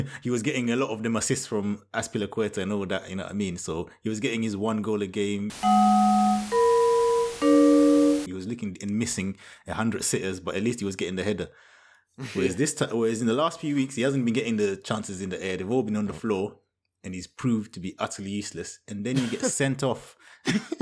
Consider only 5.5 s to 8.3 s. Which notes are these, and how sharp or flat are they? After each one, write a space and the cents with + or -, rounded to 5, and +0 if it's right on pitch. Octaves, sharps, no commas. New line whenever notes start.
G#3 +5 F#5 +0 D#6 +25
A#4 +0 B5 +0
D4 +0 A#4 +20 C#5 +0